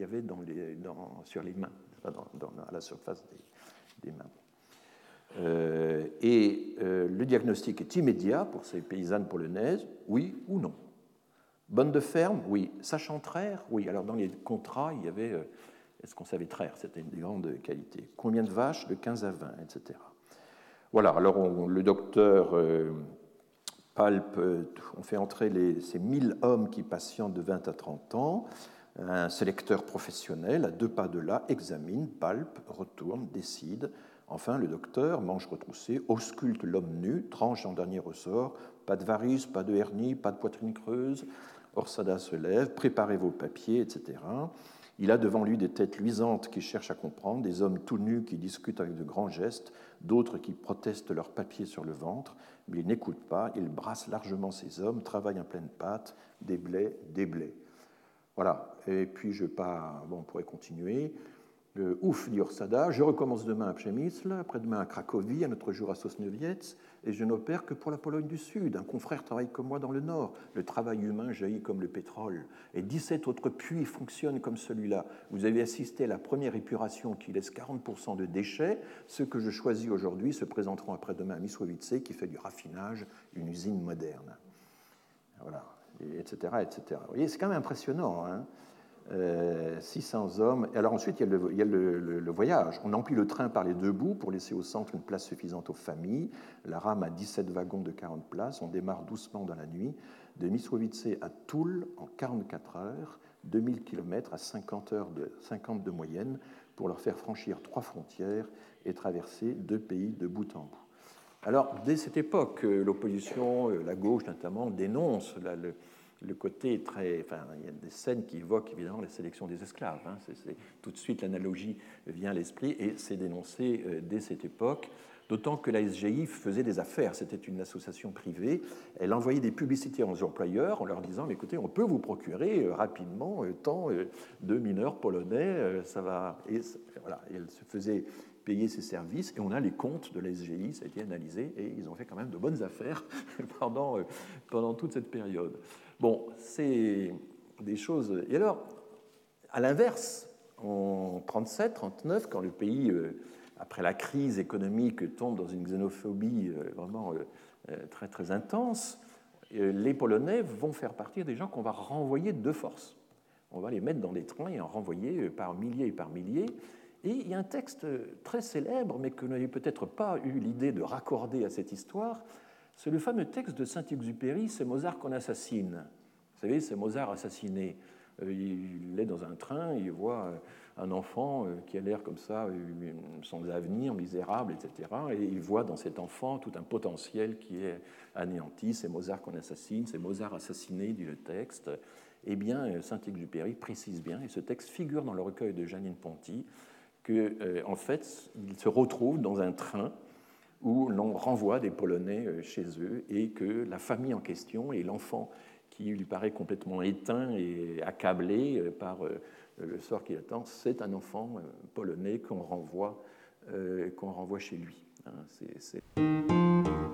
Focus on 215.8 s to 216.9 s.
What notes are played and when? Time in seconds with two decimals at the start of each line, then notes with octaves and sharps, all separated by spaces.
215.97 D#3
216.29 F3
216.65 D#2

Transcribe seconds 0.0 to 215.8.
avait sur les mains, à la surface des mains. Euh, et euh, le diagnostic est immédiat pour ces paysannes polonaises, oui ou non. Bonne de ferme, oui. Sachant traire, oui. Alors dans les contrats, il y avait, euh, est-ce qu'on savait traire? C'était une des grandes qualités. Combien de vaches? De 15 à 20, etc. Voilà, alors le docteur palpe, on fait entrer ces 1000 hommes qui patientent de 20 à 30 ans. Un sélecteur professionnel, à deux pas de là, examine, palpe, retourne, décide. Enfin, le docteur, manche retroussée, ausculte l'homme nu, tranche en dernier ressort. Pas de varices, pas de hernie, pas de poitrine creuse. Orsada se lève, préparez vos papiers, etc. Il a devant lui des têtes luisantes qui cherchent à comprendre, des hommes tout nus qui discutent avec de grands gestes, d'autres qui protestent leurs papiers sur le ventre, mais il n'écoute pas, il brasse largement ces hommes, travaille en pleine pâte, des blés, des blés. Voilà, et puis je pas, bon, on pourrait continuer. Euh, ouf, dit Orsada, je recommence demain à Przemysl, après-demain à Cracovie, un autre jour à Sosnowiec, et je n'opère que pour la Pologne du Sud. Un confrère travaille comme moi dans le Nord. Le travail humain jaillit comme le pétrole. Et 17 autres puits fonctionnent comme celui-là. Vous avez assisté à la première épuration qui laisse 40% de déchets. Ceux que je choisis aujourd'hui se présenteront après-demain à Mysłowice, qui fait du raffinage une usine moderne. Voilà, etc., etc. Vous voyez, c'est quand même impressionnant. Hein 600 euh, hommes. Et alors ensuite, il y a, le, voyage. On emplit le train par les deux bouts pour laisser au centre une place suffisante aux familles. La rame a 17 wagons de 40 places. On démarre doucement dans la nuit. De Mysłowice à Toul en 44 heures, 2000 km à 50 heures de, 50 de moyenne pour leur faire franchir trois frontières et traverser deux pays de bout en bout. Alors, dès cette époque, euh, l'opposition, euh, la gauche notamment, dénonce le, le côté très. Enfin, il y a des scènes qui évoquent évidemment la sélection des esclaves. Hein. Tout de suite, l'analogie vient à l'esprit et c'est dénoncé euh, dès cette époque. D'autant que la SGI faisait des affaires, c'était une association privée. Elle envoyait des publicités aux employeurs en leur disant écoutez, on peut vous procurer euh, rapidement euh, tant de mineurs polonais, ça va. Et, voilà, elle se faisait payer ses services et on a les comptes de la SGI, ça a été analysé et ils ont fait quand même de bonnes affaires pendant, pendant toute cette période. Bon, c'est des choses. Et alors, à l'inverse, en 37, 39, quand le pays, euh, après la crise économique, tombe dans une xénophobie euh, vraiment euh, très très intense, les Polonais vont faire partir des gens qu'on va renvoyer de force. On va les mettre dans des trains et en renvoyer par milliers et par milliers. Et il y a un texte très célèbre, mais que vous n'avez peut-être pas eu l'idée de raccorder à cette histoire, c'est le fameux texte de Saint-Exupéry, c'est Mozart qu'on assassine. Vous savez, c'est Mozart assassiné. Euh, il est dans un train, il voit euh, un enfant euh, qui a l'air comme ça, sans avenir, misérable, etc. Et il voit dans cet enfant tout un potentiel qui est anéanti. C'est Mozart qu'on assassine, c'est Mozart assassiné, dit le texte. Eh bien, Saint-Exupéry précise bien, et ce texte figure dans le recueil de Janine Ponty, que, en fait, il se retrouve dans un train où l'on renvoie des Polonais euh, chez eux et que la famille en question et l'enfant qui lui paraît complètement éteint et accablé euh, par euh, le sort qui attend, c'est un enfant polonais qu'on renvoie, qu'on renvoie chez lui. Hein. C'est